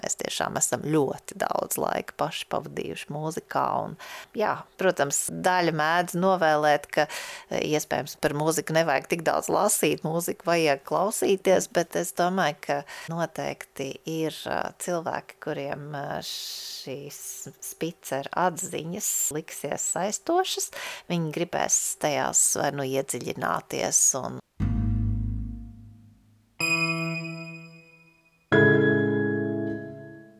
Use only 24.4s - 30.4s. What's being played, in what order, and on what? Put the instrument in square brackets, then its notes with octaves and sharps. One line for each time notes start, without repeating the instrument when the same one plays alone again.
[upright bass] G#1 A#3
[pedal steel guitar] E3 [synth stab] D#7
[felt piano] A2 C#3 G#3 A3 E5 G#6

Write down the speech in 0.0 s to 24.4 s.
mēs tiešām esam ļoti daudz laika paši pavadījuši mūzikā. Un, jā, protams, daļa mēdz novēlēt, ka iespējams par mūziku nevajag tik daudz lasīt, mūziku vajag klausīties, bet es domāju, ka noteikti ir cilvēki, kuriem kuriem šīs spicera atziņas liksies saistošas, viņi gribēs tajās vai nu iedziļināties un,